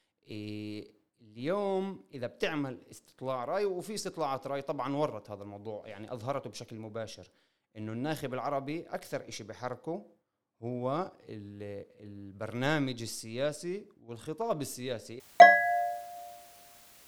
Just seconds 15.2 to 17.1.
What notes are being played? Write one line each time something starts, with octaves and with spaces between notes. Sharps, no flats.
D5 F5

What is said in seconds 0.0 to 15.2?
إيه اليوم إذا بتعمل استطلاع رأي وفي استطلاعات رأي طبعا ورت هذا الموضوع يعني أظهرته بشكل مباشر إنه الناخب العربي أكثر شيء بحركه هو البرنامج السياسي والخطاب السياسي.